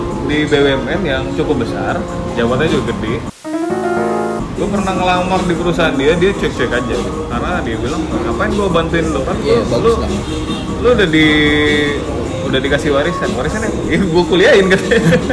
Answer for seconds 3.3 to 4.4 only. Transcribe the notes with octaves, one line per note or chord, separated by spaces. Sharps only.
D#4
E4
F4
A1 F#4
F4
A1 A#4
G#4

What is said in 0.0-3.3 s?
di BUMN yang cukup besar jabatannya juga gede.